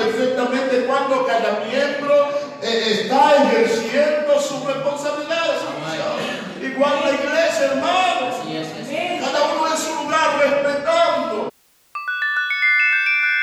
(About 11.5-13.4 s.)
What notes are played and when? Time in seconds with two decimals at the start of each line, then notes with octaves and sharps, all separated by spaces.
11.95 D6
12.08 F#6
12.22 A6
12.37 F#6
12.50 C#7
12.62 C7
12.80 E7
12.93 G6
13.06 D7
13.23 F#6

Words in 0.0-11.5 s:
perfectamente cuando cada miembro está ejerciendo su responsabilidad, su función. Igual la iglesia, hermano. Así es, Jesús. Cada uno en su lugar respetando.